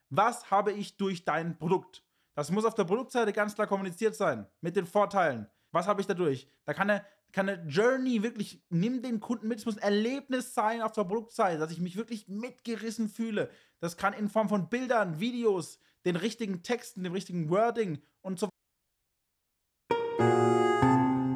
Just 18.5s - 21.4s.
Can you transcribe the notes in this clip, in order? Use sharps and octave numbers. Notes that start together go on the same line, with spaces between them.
A#4
A#2 F4 F#4 G#4
C3 A5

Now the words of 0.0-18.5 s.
Was habe ich durch dein Produkt? Das muss auf der Produktseite ganz klar kommuniziert sein mit den Vorteilen. Was habe ich dadurch? Da kann eine, kann eine Journey wirklich, nimm den Kunden mit. Es muss ein Erlebnis sein auf der Produktseite, dass ich mich wirklich mitgerissen fühle. Das kann in Form von Bildern, Videos, den richtigen Texten, dem richtigen Wording und so